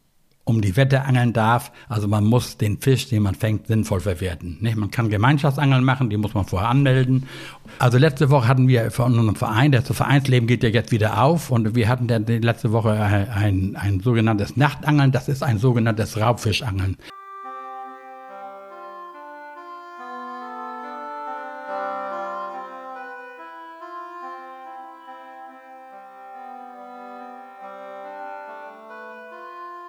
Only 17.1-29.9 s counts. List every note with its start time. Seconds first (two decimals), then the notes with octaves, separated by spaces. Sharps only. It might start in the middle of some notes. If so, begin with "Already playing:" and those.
Already playing: G4
17.44 C4
17.86 C4
18.29 G3
18.71 F4
19.14 D4
19.56 F4
19.99 B3
20.41 A4
20.83 D4
21.26 C4
21.68 G3
22.11 F4
22.53 C4
22.95 B4
23.38 E4
23.80 F4
24.22 C4
24.65 E4
25.07 C4
25.49 C4
25.92 G3
26.34 B3
26.77 G3
27.19 C4
27.61 G3
28.04 D4
28.47 A3
28.89 B4
29.31 F4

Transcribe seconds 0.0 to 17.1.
um die Wette angeln darf. Also man muss den Fisch, den man fängt, sinnvoll verwerten. Nicht? Man kann Gemeinschaftsangeln machen, die muss man vorher anmelden. Also letzte Woche hatten wir von unserem Verein, das Vereinsleben geht ja jetzt wieder auf und wir hatten dann letzte Woche ein, ein sogenanntes Nachtangeln, das ist ein sogenanntes Raubfischangeln.